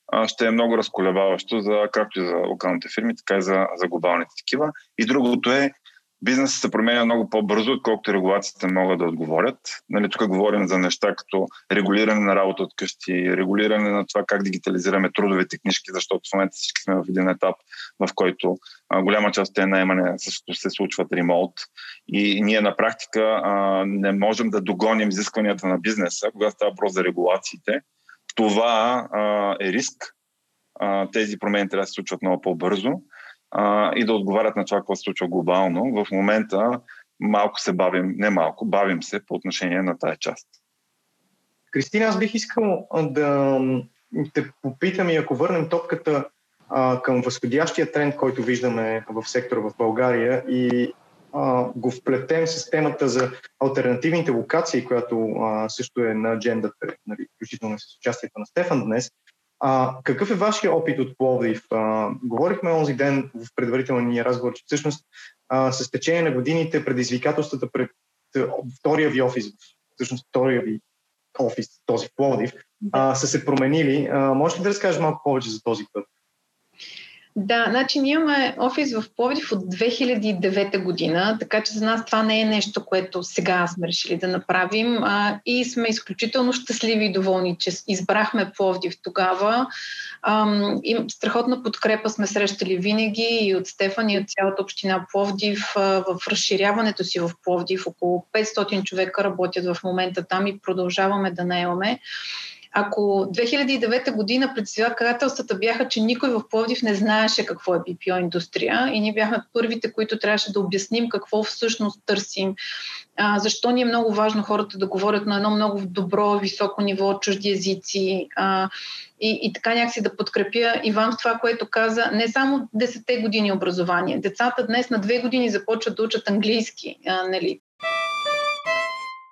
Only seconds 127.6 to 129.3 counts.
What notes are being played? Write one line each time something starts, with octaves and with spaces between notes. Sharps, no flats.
E5 D6
D5
E5 C6